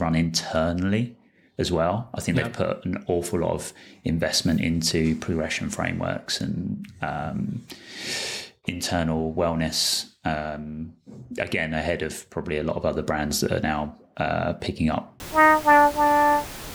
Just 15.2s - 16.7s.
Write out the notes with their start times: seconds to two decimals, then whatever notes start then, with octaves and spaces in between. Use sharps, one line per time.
15.35 D#4
15.66 D4
15.96 D4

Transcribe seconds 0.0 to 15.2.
run internally as well. I think yep. they've put an awful lot of investment into progression frameworks and um, internal wellness. Um, again, ahead of probably a lot of other brands that are now uh, picking up